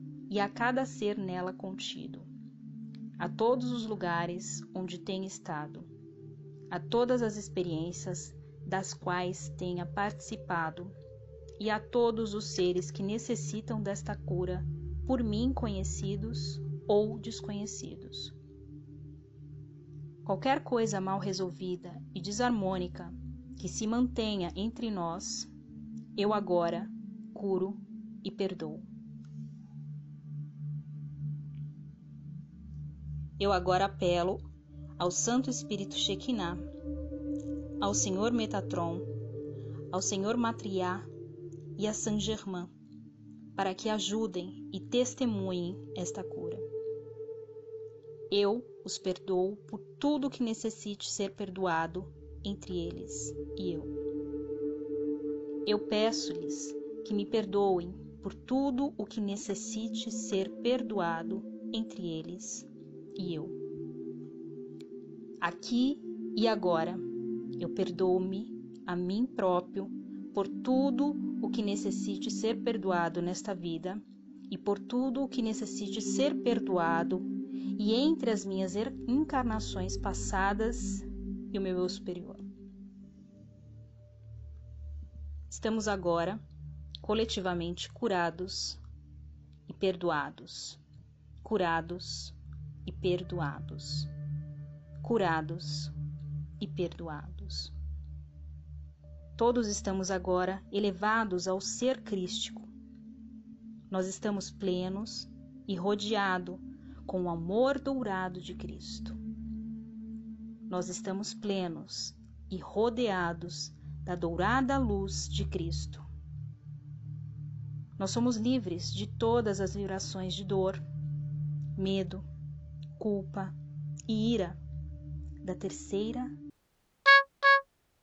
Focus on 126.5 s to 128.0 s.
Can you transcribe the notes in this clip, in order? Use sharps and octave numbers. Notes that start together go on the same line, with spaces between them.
C#5
C#5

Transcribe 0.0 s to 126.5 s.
e a cada ser nela contido, a todos os lugares onde tenha estado, a todas as experiências das quais tenha participado e a todos os seres que necessitam desta cura, por mim conhecidos ou desconhecidos. Qualquer coisa mal resolvida e desarmônica que se mantenha entre nós, eu agora curo e perdoo. Eu agora apelo ao Santo Espírito Shekinah, ao Senhor Metatron, ao Senhor Matriá e a Saint Germain, para que ajudem e testemunhem esta cura. Eu os perdoo por tudo que necessite ser perdoado entre eles e eu. Eu peço-lhes que me perdoem por tudo o que necessite ser perdoado entre eles e eu. Aqui e agora, eu perdoo-me a mim próprio por tudo o que necessite ser perdoado nesta vida e por tudo o que necessite ser perdoado e entre as minhas encarnações passadas e o meu eu superior. Estamos agora coletivamente curados e perdoados, curados e perdoados, curados e perdoados. Todos estamos agora elevados ao ser crístico. Nós estamos plenos e rodeados com o amor dourado de Cristo. Nós estamos plenos e rodeados da dourada luz de Cristo. Nós somos livres de todas as vibrações de dor, medo, culpa e ira da terceira